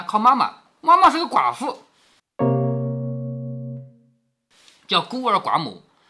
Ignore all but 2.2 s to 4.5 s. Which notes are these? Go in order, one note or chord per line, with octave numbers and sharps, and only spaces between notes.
C3 A#3 C#5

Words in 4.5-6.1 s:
叫孤儿寡母。